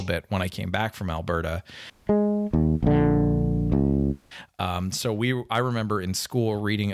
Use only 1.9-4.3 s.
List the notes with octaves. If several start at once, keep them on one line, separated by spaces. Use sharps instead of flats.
G#3
D#2
A#1 D3
C#2